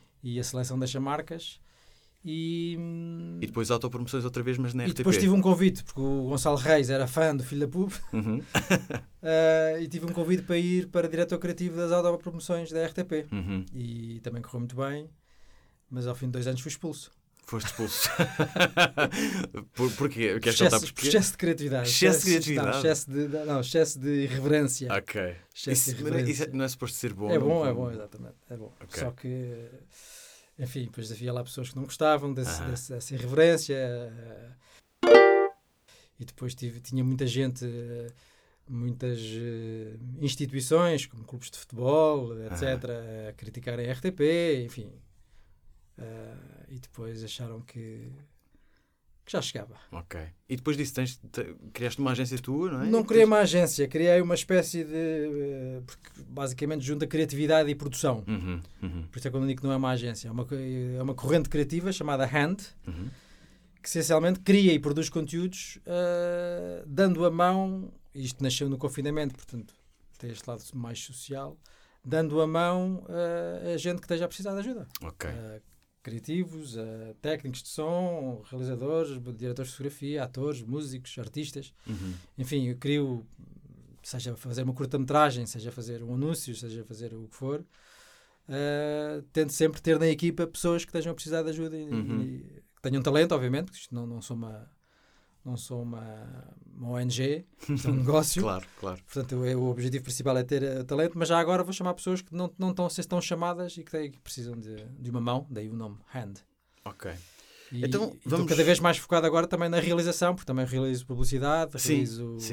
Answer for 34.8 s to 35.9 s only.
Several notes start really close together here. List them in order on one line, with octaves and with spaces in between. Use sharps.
F4 D5 A#4 G4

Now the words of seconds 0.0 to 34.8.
e A Seleção Deixa Marcas. E, E depois autopromoções outra vez, mas na e RTP. depois tive um convite, porque o Gonçalo Reis era fã do Filho da Pub, Uhum. eh, e tive um convite para ir para diretor criativo das autopromoções da RTP. Uhum. E também correu muito bem. Mas ao fim de dois anos fui expulso. Foste expulso. Por, porquê? Por Queres contar excesso, por excesso de criatividade. Excesso de criatividade? Não, excesso de, não, excesso de irreverência. Ok. Excesso de Isso, mas não- isso irreverência. não é suposto ser bom. é não- bom, é bom, exatamente. É bom. Ok. Só que, enfim, depois havia lá pessoas que não gostavam desse, Aham. desse- dessa irreverência eh,